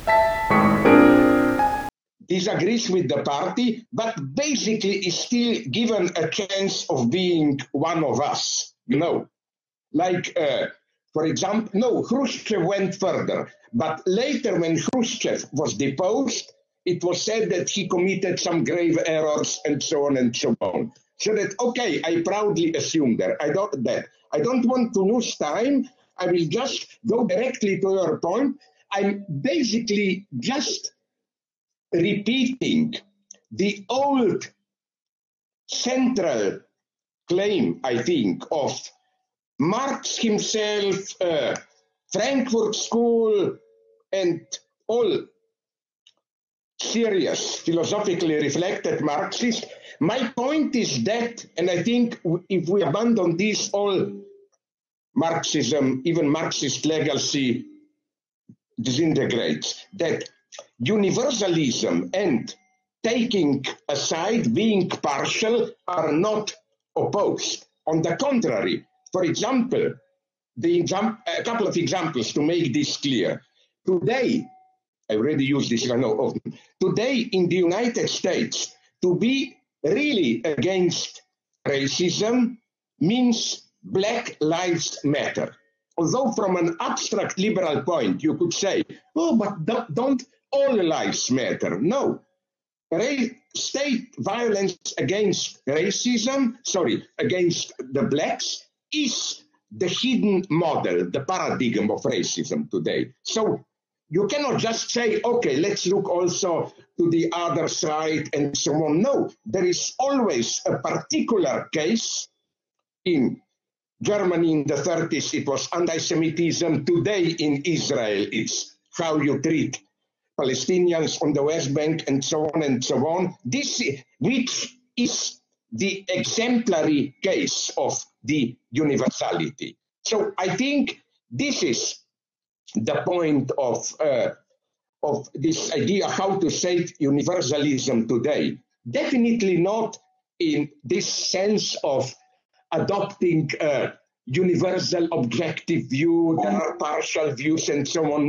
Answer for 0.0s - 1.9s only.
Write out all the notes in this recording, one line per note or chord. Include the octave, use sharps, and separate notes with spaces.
E5 A5 B6
G#1 A2 G#3 C#6 B6 C#7
A#2 C4 D4 G#4 A#4 D7
G#5